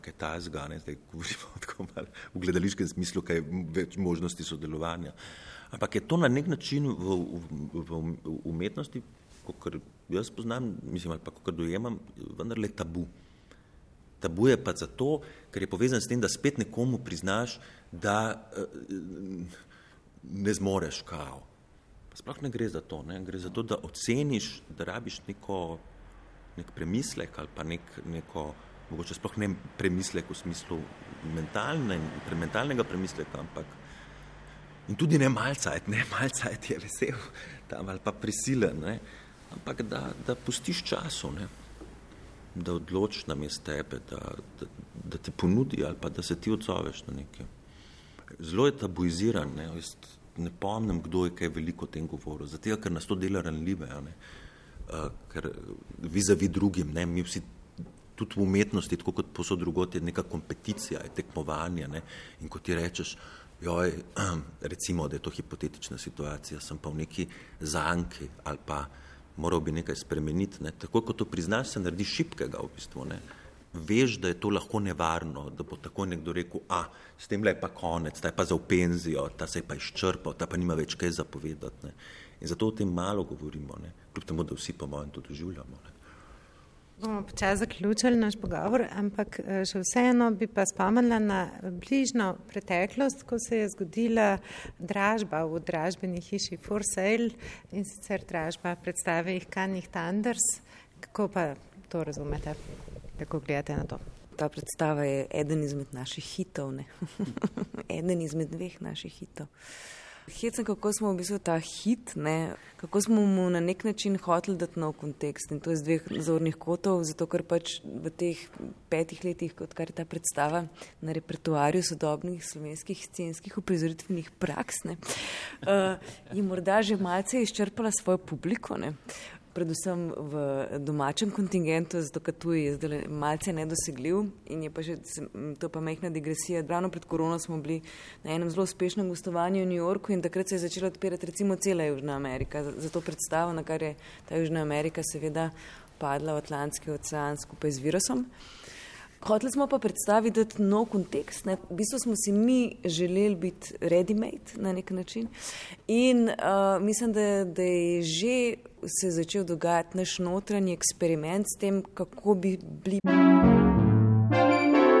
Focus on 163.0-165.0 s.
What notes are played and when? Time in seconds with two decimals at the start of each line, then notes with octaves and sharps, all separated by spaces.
163.04 F#3 C#4 E4
163.42 C#2 C#3 F#3 A#3
163.76 A2
164.30 D4 F4 C5 F5 G5
164.47 D4 F4 D7
164.72 C4 E4 F#4 A4 C#5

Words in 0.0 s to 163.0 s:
kaj ta zgane. Zdaj govorimo tako malo v gledališkem smislu, kaj je več možnosti sodelovanja. Ampak je to na nek način v, v, v, v umetnosti, kot jaz poznam, mislim, ali pa kot dojemam, vendarle tabu. Tabu je pa zato, ker je povezan s tem, da spet nekomu priznaš, da uh, ne zmoreš kao. Sploh ne gre za to, ne? gre za to, da oceniš, da rabiš neko, nek premislek ali pa nek, neko, mogoče sploh ne premislek v smislu mentalne, mentalnega premisleka, ampak in tudi ne malcajt, ne malcajt je vesel tam ali pa prisilen, ne? Ampak da, da pustiš času. Ne? da odločiš na mestu tebe, da, da, da te ponudi ali pa da se ti odzoveš na nekaj. Zelo je tabuiziran, ne, ne pomnim, kdo je kaj veliko o tem govoril, zato ker nas to dela ranljive, ne, uh, ker vizavi drugim, ne, mi vsi tudi v umetnosti, tako kot posod drugot, je neka kompeticija, je tekmovanje ne, in ko ti rečeš, joj, recimo, da je to hipotetična situacija, sem pa v neki zanki ali pa moral bi nekaj spremeniti. Ne. Tako kot to priznaš, se naredi šipkega v bistvu. Ne. Veš, da je to lahko nevarno, da bo tako nekdo rekel, a s tem le pa konec, ta je pa za v penzijo, ta se je pa izčrpal, ta pa nima več kaj zapovedati. Ne. In zato o tem malo govorimo, ne. kljub temu, da vsi po mojem to doživljamo. Ne. Bomo počasi zaključili naš pogovor, ampak eh, še vseeno bi pa spomnila na bližno preteklost, ko se je zgodila dražba v dražbeni hiši For Sale in sicer dražba predstave jih Kanjih Tanders. Kako pa to razumete, kako gledate na to? Ta predstava je eden izmed naših hitov, ne? eden izmed dveh naših hitov. Hecen, kako smo v bistvu ta hit, ne? kako smo mu na nek način hoteli dati nov kontekst in to iz dveh zornih kotov, zato ker pač v teh petih letih, odkar je ta predstava na repertoarju sodobnih slovenskih scenskih uprizoritvenih praks, ne, uh, je morda že malce izčrpala svojo publiko. Ne predvsem v domačem kontingentu, zato ker tu je zdaj malce nedosegljiv in je pa že to pa mehna digresija. Ravno pred korono smo bili na enem zelo uspešnem gostovanju v New Yorku in takrat se je začela odpirati recimo cela Južna Amerika. Zato predstavo, na kar je ta Južna Amerika seveda padla v Atlantski ocean skupaj z virusom. Hoteli smo pa predstaviti nov kontekst. Ne. V bistvu smo si mi želeli biti ready-made na nek način. In uh, mislim, da, da je že se začel dogajati naš notranji eksperiment s tem, kako bi bili